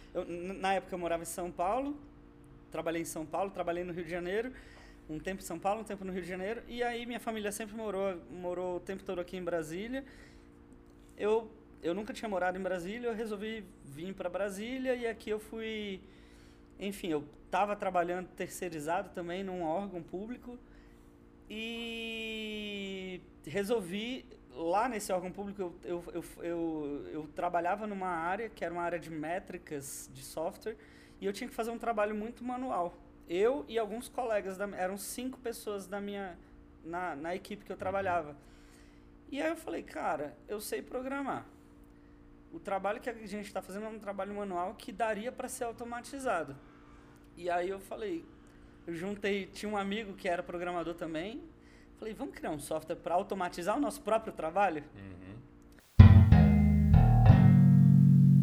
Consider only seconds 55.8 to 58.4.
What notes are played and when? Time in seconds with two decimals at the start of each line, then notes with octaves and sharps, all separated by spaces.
55.99 F#2 A2 C#3
56.32 D#2 G#3
56.93 D#1
57.28 G#2 C#3 F#3 A#3